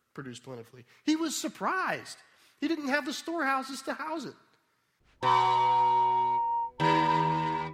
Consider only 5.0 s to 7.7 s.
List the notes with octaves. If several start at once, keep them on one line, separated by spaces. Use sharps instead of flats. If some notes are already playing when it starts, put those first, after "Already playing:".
B2 A#5
D#2 A#5